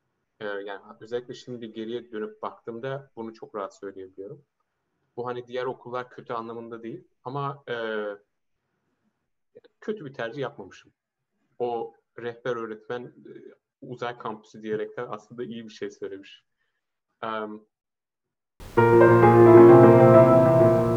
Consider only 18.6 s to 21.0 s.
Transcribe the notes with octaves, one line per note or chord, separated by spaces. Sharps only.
A#2 A#4
F3
C5
A#2
A#2 G#4
F4
F3
E4
A#2 C#4
C3 C4
F3 A#3
C3 C4
C3 E4
E3
C3
A#2
F3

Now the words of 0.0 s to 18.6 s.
Ee, yani özellikle şimdi geriye dönüp baktığımda bunu çok rahat söyleyebiliyorum. Bu hani diğer okullar kötü anlamında değil ama e, kötü bir tercih yapmamışım. O rehber öğretmen e, uzay kampüsü diyerekten aslında iyi bir şey söylemiş. Um,